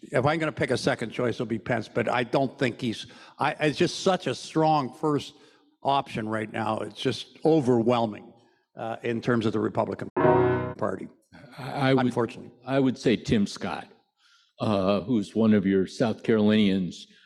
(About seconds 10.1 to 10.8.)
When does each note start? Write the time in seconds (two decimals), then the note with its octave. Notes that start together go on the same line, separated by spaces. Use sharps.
10.17 F#2
10.20 D#3
10.23 B2